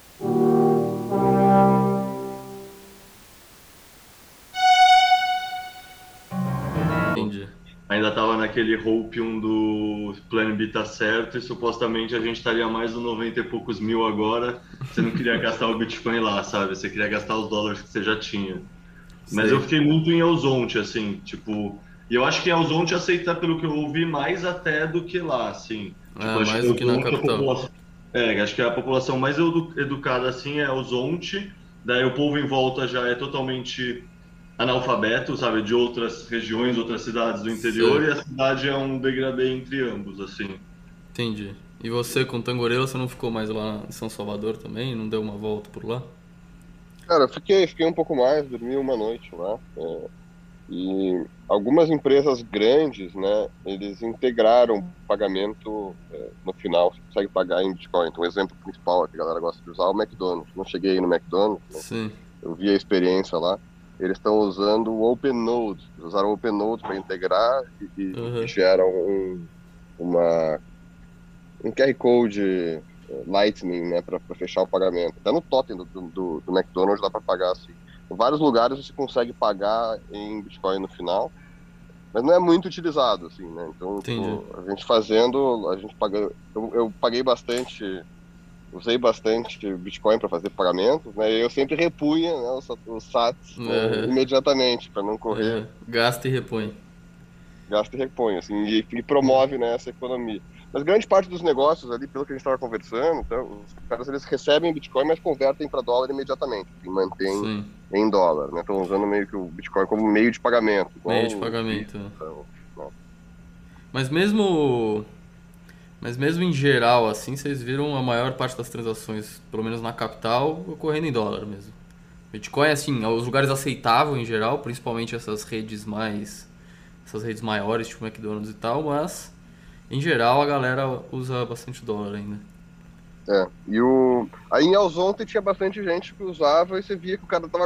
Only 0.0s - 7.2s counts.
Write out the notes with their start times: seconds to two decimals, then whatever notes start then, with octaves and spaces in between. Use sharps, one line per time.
0.21 A#2 D#3 G3 F#4 G4
1.10 C2 G3
4.52 F#5
6.31 C3 F#3
6.45 C#2
6.62 F1 G#3
6.74 G#1 D#2 E3 D#4 G4 A4
6.89 G#4 D#5 E5 B5 C#6 F6
7.02 A#3 B4 A5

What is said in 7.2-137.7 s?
Entendi ainda estava naquele hopium do Plan B tá certo e supostamente a gente estaria mais do 90 e poucos mil agora. Você não queria gastar o Bitcoin lá, sabe? Você queria gastar os dólares que você já tinha. Mas eu fiquei muito em Elzonte, assim, tipo... E eu acho que Elzonte aceita, pelo que eu ouvi, mais até do que lá, assim. Tipo, é, mais do que na capital. População... É, acho que a população mais educada, assim, é Elzonte. Daí o povo em volta já é totalmente analfabeto, sabe, de outras regiões, outras cidades do interior, Sim. e a cidade é um degradê entre ambos, assim. Entendi. E você com Tangorela, você não ficou mais lá em São Salvador também? Não deu uma volta por lá? Cara, eu fiquei, fiquei um pouco mais, dormi uma noite lá. É, e algumas empresas grandes, né, eles integraram o pagamento é, no final, você consegue pagar em Bitcoin. Então, o exemplo principal que a galera gosta de usar é o McDonald's. Não cheguei no McDonald's, né? Sim. eu vi a experiência lá eles estão usando o OpenNode. Usaram o OpenNode para integrar e, uhum. geram um, uma, um QR Code eh, Lightning né, para fechar o pagamento. Até no totem do, do, do McDonald's dá para pagar assim. Em vários lugares você consegue pagar em Bitcoin no final, mas não é muito utilizado, assim, né? Então, tipo, a gente fazendo, a gente paga, eu, eu paguei bastante usei bastante Bitcoin para fazer pagamentos, né? E eu sempre repunha né, os, os SATs né, imediatamente, para não correr. Gasta e repõe. Gasta e repõe, assim, e, e promove né, essa economia. Mas grande parte dos negócios ali, pelo que a gente estava conversando, então, os caras eles recebem Bitcoin, mas convertem para dólar imediatamente, e mantém Sim. em dólar, né? Estão usando meio que o Bitcoin como meio de pagamento. Meio de pagamento. Então, mas mesmo mas mesmo em geral, assim, vocês viram a maior parte das transações, pelo menos na capital, ocorrendo em dólar mesmo. Bitcoin, assim, os lugares aceitavam em geral, principalmente essas redes mais. essas redes maiores, tipo McDonald's e tal, mas em geral a galera usa bastante dólar ainda. É, e o. Aí em Alzonte tinha bastante gente que usava e você via que o cara tava